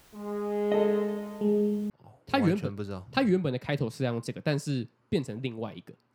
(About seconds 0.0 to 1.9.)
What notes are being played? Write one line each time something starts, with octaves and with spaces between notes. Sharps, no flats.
G#3
A4 D#5
G#3